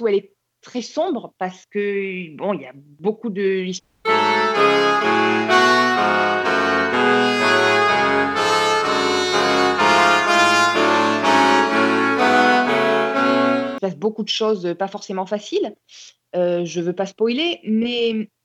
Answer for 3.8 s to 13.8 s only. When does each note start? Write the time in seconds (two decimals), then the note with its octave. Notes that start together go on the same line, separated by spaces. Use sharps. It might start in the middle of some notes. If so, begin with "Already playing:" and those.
4.05 G#2 F#3 A3 A4
4.53 C#3 F3 G#3 G#4
5.00 A2 F#3 A3 G#4
5.48 B2 A3 F#4
5.96 G#2 F3 G#3 F#4
6.44 F#2 F3 A3 F#4
6.92 B2 G#3 G#4
7.40 A2 F#3 A3
7.87 F#2 C#3 G#3
8.35 G#2 F3 G#3 A4
8.83 F#2 D3 G#3 F#4
9.32 F#2 C#3 F3 G#3
9.78 G#2 F3 A3 F4
10.26 A2 G#3 F4
10.74 A2 F#3 A3 D4
11.22 G#2 F#3 A3 C#4
11.69 A2 F#3 A3 C#4
12.17 G#2 F#3 A3 B3
12.66 C#3 F#3 A3 C#4
13.13 B2 A3 C#4